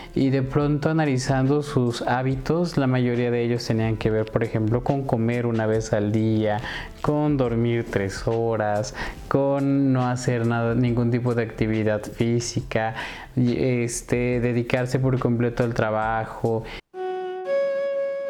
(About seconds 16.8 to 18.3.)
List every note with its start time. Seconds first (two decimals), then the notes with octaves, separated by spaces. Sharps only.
16.96 F#4
17.46 C#5
17.95 C#5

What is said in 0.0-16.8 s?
y de pronto analizando sus hábitos, la mayoría de ellos tenían que ver, por ejemplo, con comer una vez al día, con dormir tres horas, con no hacer nada, ningún tipo de actividad física, este, dedicarse por completo al trabajo,